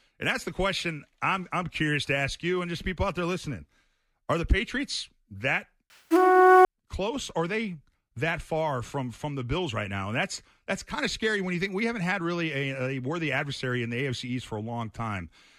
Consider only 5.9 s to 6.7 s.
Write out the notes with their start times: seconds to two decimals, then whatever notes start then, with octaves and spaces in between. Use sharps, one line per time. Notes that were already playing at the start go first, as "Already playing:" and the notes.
6.11 E4
6.16 F#4